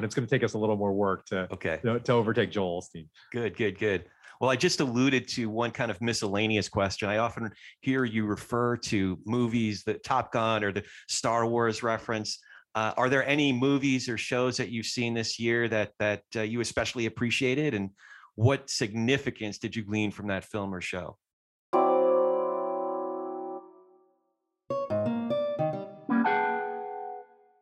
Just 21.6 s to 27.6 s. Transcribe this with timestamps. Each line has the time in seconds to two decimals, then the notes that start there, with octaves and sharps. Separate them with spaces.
21.73 F#3 C4 E4 D5
24.70 C#5
24.90 G#2
25.06 A#3
25.30 D5
25.59 D#3
25.73 G3
26.09 G3 A#3 B3 C#4
26.25 G#4 B4 F#5 G5 A5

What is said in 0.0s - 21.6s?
It's going to take us a little more work to Okay. to, to overtake Joel Osteen. Good, good, good. Well, I just alluded to one kind of miscellaneous question. I often hear you refer to movies, the Top Gun or the Star Wars reference. Uh, are there any movies or shows that you've seen this year that that uh, you especially appreciated, and what significance did you glean from that film or show?